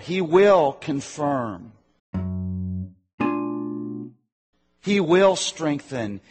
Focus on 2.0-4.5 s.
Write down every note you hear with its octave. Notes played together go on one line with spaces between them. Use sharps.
F#2
B2 A3 D4 F4 G#5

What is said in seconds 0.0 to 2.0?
He will confirm.